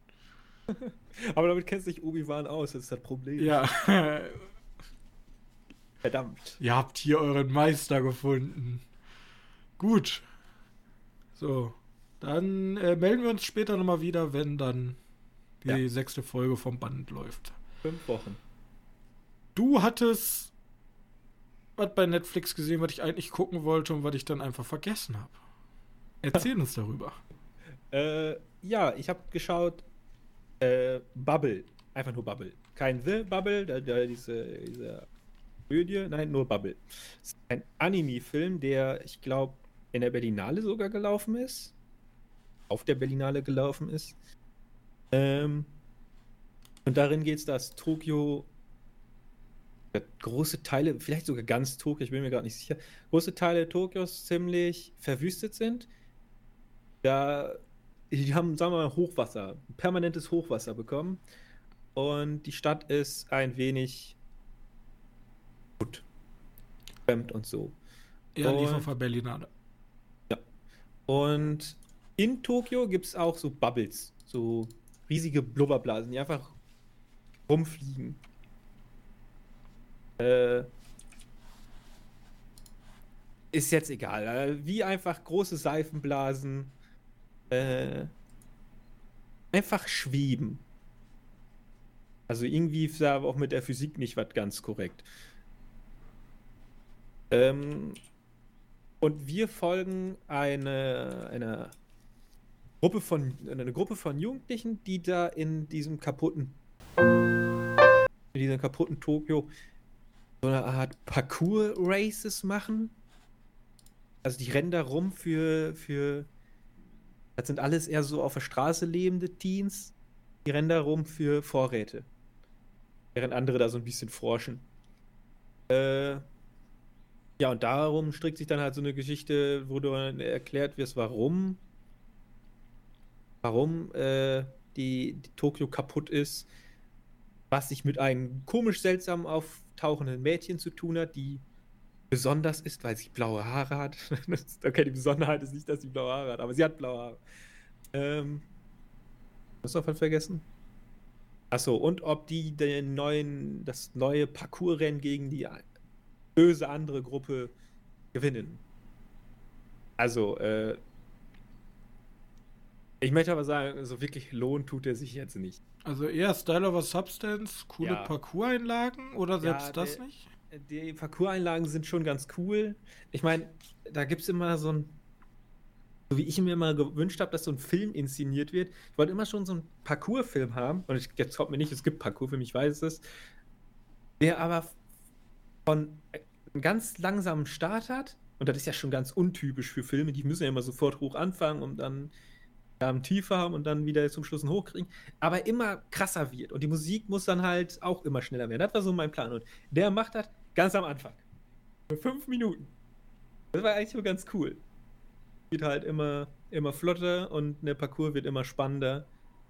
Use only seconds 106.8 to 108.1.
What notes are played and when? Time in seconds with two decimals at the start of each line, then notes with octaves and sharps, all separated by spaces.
106.97 A#2 F3 C5
107.78 D5
107.82 C5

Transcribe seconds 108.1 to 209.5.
in diesem kaputten Tokio so eine Art Parkour-Races machen. Also die rennen da rum für für das sind alles eher so auf der Straße lebende Teens. Die rennen da rum für Vorräte. Während andere da so ein bisschen forschen. Äh, ja, und darum strickt sich dann halt so eine Geschichte, wo dann erklärt wird, warum, warum äh, die, die Tokio kaputt ist, was sich mit einem komisch seltsam auftauchenden Mädchen zu tun hat, die besonders ist, weil sie blaue Haare hat. Okay, die Besonderheit ist nicht, dass sie blaue Haare hat, aber sie hat blaue Haare. Ähm, hast du noch was vergessen? Achso, und ob die den neuen, das neue Parcours-Rennen gegen die böse andere Gruppe gewinnen. Also, äh, ich möchte aber sagen, so wirklich lohnt tut er sich jetzt nicht. Also eher Style over Substance, coole Ja. Parcours-Einlagen oder selbst Ja, das nicht? Die Parcours-Einlagen sind schon ganz cool. Ich meine, da gibt es immer so ein, so wie ich mir immer gewünscht habe, dass so ein Film inszeniert wird. Ich wollte immer schon so einen Parcours-Film haben. Und ich, jetzt kommt mir nicht, es gibt Parcours-Film, ich weiß es. Der aber von einem ganz langsamen Start hat. Und das ist ja schon ganz untypisch für Filme. Die müssen ja immer sofort hoch anfangen und dann ähm, tiefer haben und dann wieder zum Schluss einen hochkriegen. Aber immer krasser wird. Und die Musik muss dann halt auch immer schneller werden. Das war so mein Plan. Und der macht das ganz am Anfang. Für fünf Minuten. Das war eigentlich so ganz cool. Geht halt immer, immer flotter und der Parcours wird immer spannender.